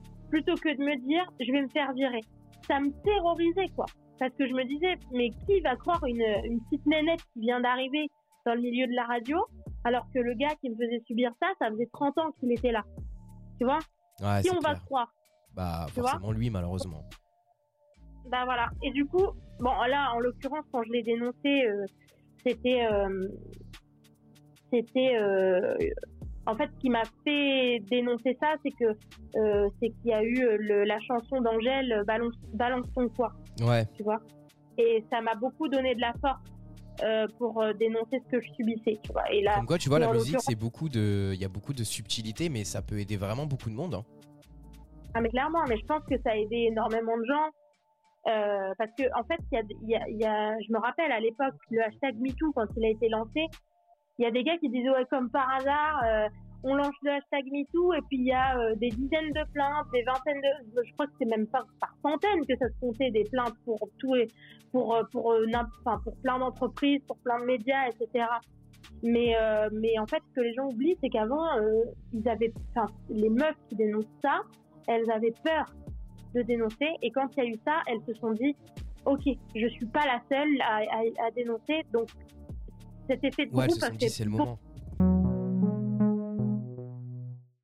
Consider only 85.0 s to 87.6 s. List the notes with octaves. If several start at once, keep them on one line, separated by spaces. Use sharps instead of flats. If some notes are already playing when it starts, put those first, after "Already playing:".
Already playing: E2 F#3
B2
G#3
G#3
B2
B2